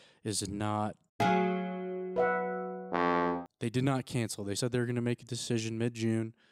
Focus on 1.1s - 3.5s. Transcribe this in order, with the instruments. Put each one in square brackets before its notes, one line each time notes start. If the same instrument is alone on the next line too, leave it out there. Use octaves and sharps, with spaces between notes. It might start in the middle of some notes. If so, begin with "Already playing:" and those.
[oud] F#3 G#4 [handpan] F5
[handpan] B4 E5 F#5
[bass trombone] F2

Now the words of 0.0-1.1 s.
is not.